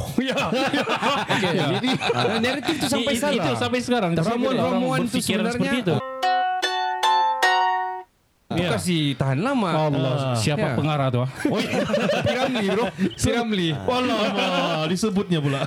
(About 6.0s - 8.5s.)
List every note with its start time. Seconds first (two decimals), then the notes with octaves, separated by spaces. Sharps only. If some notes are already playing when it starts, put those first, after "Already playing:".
Already playing: C4
6.23 F#4
6.62 F#4 A5
7.03 C4 A5
7.43 F#4 A#5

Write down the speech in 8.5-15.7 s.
Ya. kasih tahan lama. Allah, siapa Ya. pengarah tu? ah? Piramli bro. Piramli. Alamak, disebutnya pula.